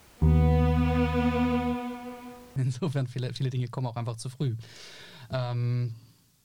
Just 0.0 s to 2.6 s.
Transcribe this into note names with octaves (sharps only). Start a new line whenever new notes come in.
D#2 B3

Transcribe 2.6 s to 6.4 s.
Insofern viele, viele Dinge kommen auch einfach zu früh. Ähm,